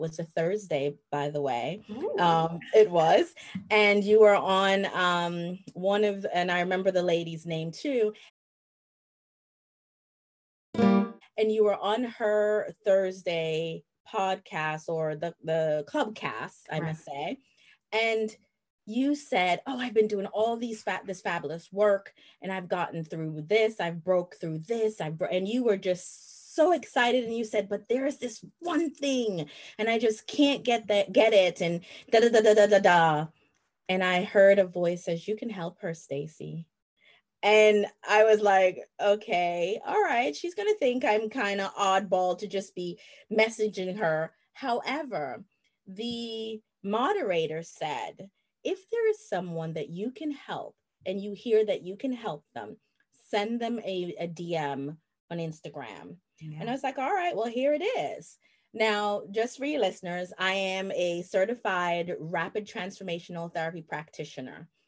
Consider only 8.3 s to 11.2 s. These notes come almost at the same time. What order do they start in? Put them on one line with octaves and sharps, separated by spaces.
E4 A#3 G3